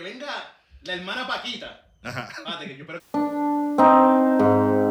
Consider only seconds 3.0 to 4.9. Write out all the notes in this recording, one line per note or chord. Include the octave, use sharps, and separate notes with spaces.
D4
C4 D#4
G#2